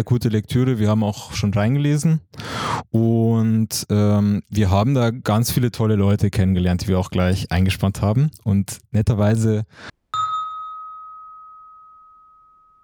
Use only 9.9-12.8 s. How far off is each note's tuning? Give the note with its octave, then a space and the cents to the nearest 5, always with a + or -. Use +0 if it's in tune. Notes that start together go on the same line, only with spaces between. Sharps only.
D#6 +30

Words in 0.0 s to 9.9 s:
gute Lektüre. Wir haben auch schon reingelesen. Und ähm, wir haben da ganz viele tolle Leute kennengelernt, die wir auch gleich eingespannt haben. Und netterweise